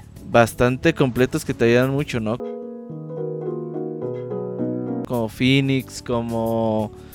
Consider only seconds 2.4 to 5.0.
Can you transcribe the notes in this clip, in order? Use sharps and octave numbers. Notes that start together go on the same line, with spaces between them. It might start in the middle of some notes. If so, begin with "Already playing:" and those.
Already playing: A#3 G#4 B4
A#3
D#3
B4
D#3 F#4 A#4
F#4
A#3 F4 G#4
A#3 D#4 F#4
B2 G#4 B4
F#3 G#4 B4
B2 B3 D#4
A#3 C#4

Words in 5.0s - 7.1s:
Como Phoenix, como